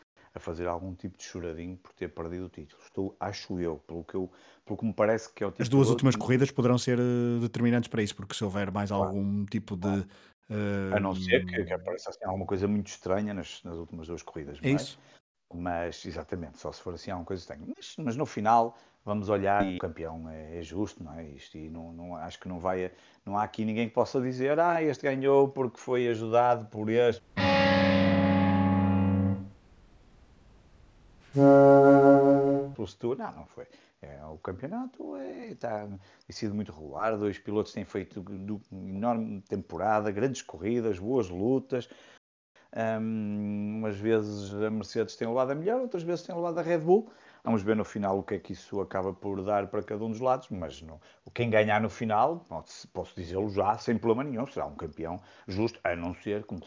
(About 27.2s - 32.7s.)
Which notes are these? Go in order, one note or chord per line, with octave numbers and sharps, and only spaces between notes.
G2 C#4
C#3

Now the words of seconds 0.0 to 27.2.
a fazer algum tipo de choradinho por ter perdido o título. Estou, acho eu, pelo que, eu, pelo que me parece que é o tipo As duas últimas corridas poderão ser uh, determinantes para isso, porque se houver mais claro. algum tipo de. Uh, a não ser que, que apareça assim, alguma coisa muito estranha nas, nas últimas duas corridas. É isso. Mas, exatamente, só se for assim alguma coisa estranha. Mas, mas no final, vamos olhar e o campeão é, é, justo, não é? Isto, e não, não, acho que não vai, não há aqui ninguém que possa dizer, ah, este ganhou porque foi ajudado por este,